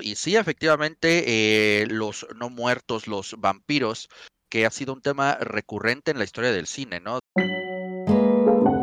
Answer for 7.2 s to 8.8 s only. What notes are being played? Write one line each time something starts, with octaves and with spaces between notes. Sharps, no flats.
F#3 B6 F#7
G#3 A#3 B4
G#4 A4 F5
F1 D2 F#5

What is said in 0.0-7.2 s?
Y sí, efectivamente, eh, los no muertos, los vampiros, que ha sido un tema recurrente en la historia del cine, ¿no?